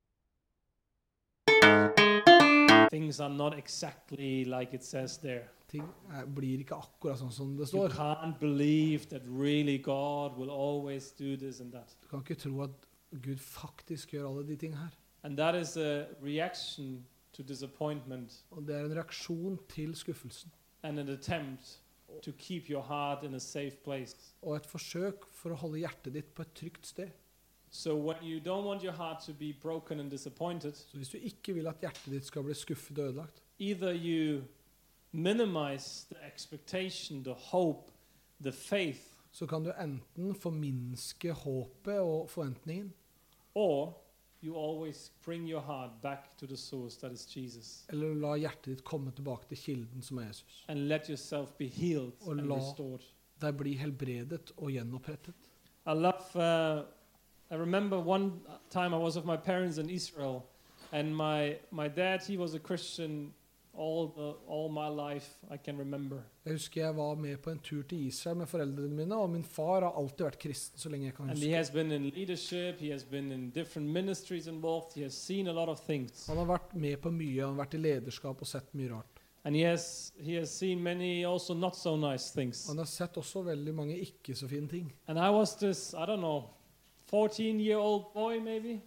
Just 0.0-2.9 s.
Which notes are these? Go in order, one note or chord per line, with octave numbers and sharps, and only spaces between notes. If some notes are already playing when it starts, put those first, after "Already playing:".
A4
G#2
G#3
F4
D4
A2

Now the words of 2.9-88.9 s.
things are not exactly like it says there. ting er, blir ikke akkurat sånn som det You står. can't believe that really God will always do this and that. Du kan ikke tro at Gud faktisk gjør alle de ting her. And that is a reaction to disappointment Og det er en reaksjon til skuffelsen. and an attempt to keep your heart in a safe place. Og et forsøk for å holde hjertet ditt på et trygt sted. So when you don't want your heart to be broken and disappointed, Så hvis du ikke vil at hjertet ditt skal bli skuffet og ødelagt, either you minimize the expectation, the hope, the faith, så kan du enten forminske håpet og forventningen, or you always bring your heart back to the source that is Jesus eller la hjertet ditt komme tilbake til kilden som er Jesus. and let yourself be healed Og and la- restored. bli helbredet og gjenopprettet. I love, uh, I remember one time I was with my parents in Israel, and my, my dad, he was a Christian all, the, all my life, I can remember. Jeg husker jeg var med på en tur til Israel med foreldrene mine, og min far har alltid vært kristen så lenge jeg kan And he huske. has been in leadership, he has been in different ministries involved, he has seen a lot of things. Han har vært med på mye, han har vært i lederskap og sett mye rart. And he has, he has seen many also not so nice things. Han har sett også veldig mange ikke så fine ting. And I was this, I don't know, 14 year old boy maybe.